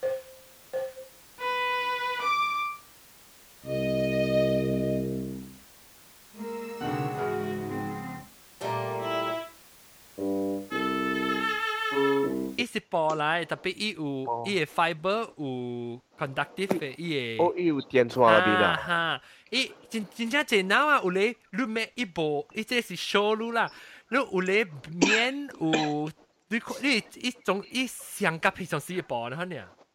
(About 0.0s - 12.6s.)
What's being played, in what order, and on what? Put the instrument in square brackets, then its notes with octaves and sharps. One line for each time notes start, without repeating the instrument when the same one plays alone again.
[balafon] C5
C5
[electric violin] B4
D6
[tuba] C2 [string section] D#5
[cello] G#3 A#3 [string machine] E6
[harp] C#2 F#5 [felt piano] B2 D3 D#3 [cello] C4 C#5
[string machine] G#2 [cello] E3 F#4 [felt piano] G#4 B4 F6
[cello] F3 C4
[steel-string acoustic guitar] A#2 G3 A3 [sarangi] A#3
[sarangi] E4
[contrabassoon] G2
[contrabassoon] C2 [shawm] A4
[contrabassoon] C#3
C2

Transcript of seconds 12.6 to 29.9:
伊是波嚟，特别伊有伊嘅 fiber 有 conductive 嘅伊嘅。哦，伊有电出嚟边啊！哈，伊真真正真嗱啊，有咧你咩一部，伊这是 show 路啦。你有咧面有你你一种一上甲皮上是一部，你看呢？